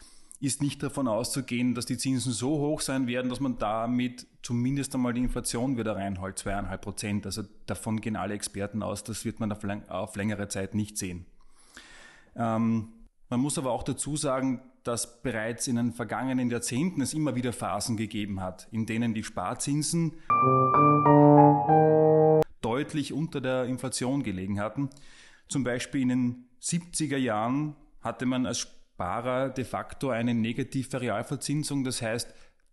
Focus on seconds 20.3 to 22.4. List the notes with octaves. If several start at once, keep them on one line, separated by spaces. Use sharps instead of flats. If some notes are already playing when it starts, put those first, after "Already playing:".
Already playing: D6
C3
D3 D6
D3 A#5
G#5
D#3 G5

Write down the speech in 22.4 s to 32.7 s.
deutlich unter der Inflation gelegen hatten. Zum Beispiel in den 70er Jahren hatte man als Sparer de facto eine negative Realverzinsung. Das heißt,